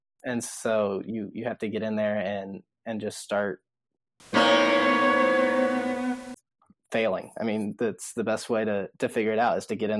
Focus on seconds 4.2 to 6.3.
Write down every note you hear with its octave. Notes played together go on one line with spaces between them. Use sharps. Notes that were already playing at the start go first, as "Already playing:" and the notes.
A2 A#3 B3 D#4 C5 C#5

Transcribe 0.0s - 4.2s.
and so you you have to get in there and and just start